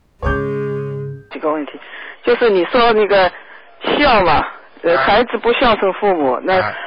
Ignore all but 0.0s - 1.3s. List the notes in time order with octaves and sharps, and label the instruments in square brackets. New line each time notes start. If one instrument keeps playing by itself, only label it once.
[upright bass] G#2 C#3 [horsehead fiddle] G#3 [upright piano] C#5 D6 G6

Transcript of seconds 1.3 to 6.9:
几个问题，就是你说那个孝嘛，呃，啊。孩子不孝顺父母，那啊。